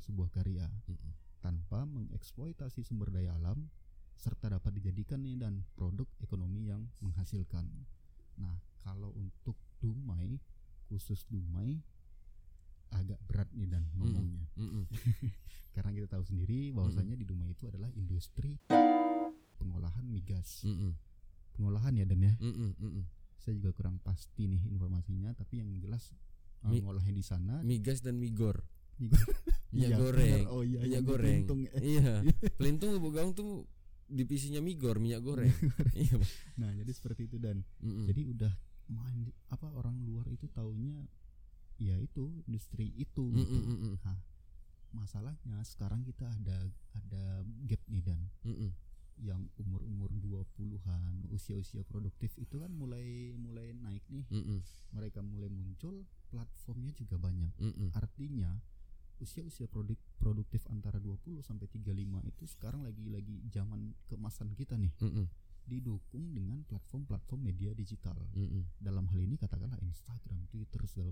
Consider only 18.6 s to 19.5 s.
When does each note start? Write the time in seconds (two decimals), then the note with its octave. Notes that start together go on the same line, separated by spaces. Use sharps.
18.70 B3 D#4 E4 D5 F5 F#5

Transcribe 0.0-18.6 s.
sebuah karya Mm-mm. tanpa mengeksploitasi sumber daya alam serta dapat dijadikan nih dan produk ekonomi yang menghasilkan. Nah, kalau untuk Dumai khusus Dumai agak berat nih dan ngomongnya Mm-mm. karena kita tahu sendiri bahwasanya di Dumai itu adalah industri